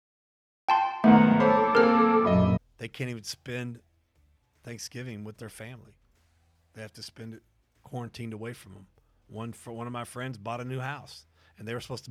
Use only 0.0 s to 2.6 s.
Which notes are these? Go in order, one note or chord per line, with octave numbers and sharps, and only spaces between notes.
G5 A5 C6
G#2 D#3 A3 B3 F#5 A#5
A4 C5 C#5 B5 D6
A#3 C4 G#4 A#4 F6
A#1 F#2 D#5 E5 B5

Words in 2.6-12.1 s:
they can't even spend Thanksgiving with their family. They have to spend it quarantined away from them. One for one of my friends bought a new house, and they were supposed to